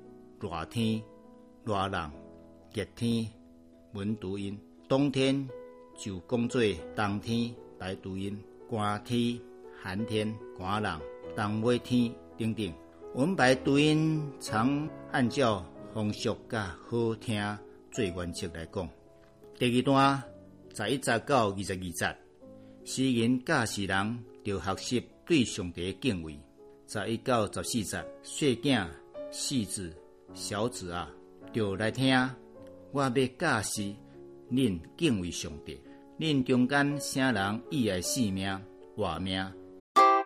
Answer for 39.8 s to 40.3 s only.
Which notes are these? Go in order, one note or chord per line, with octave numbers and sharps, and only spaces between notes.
E4 G4 C5 D6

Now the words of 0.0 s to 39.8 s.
热天热人，热天文读音，冬天。就讲做冬天白读音，寒天寒天寒冷，冬尾天等等。文白读音常按照风俗甲好听做原则来讲。第二段十一节到二十二节，诗人教世人着学习对上帝敬畏。十一到十四节，细囝细子小子啊，着来听，我要教示恁敬畏上帝。恁中间啥人意爱性命、活命，